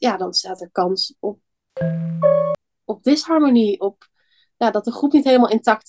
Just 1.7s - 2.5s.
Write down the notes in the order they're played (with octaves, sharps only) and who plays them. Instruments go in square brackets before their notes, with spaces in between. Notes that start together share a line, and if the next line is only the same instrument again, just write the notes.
[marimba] E3 C5
[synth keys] C#5 D5 C#6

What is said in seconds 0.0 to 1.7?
ja, dan staat er kans op,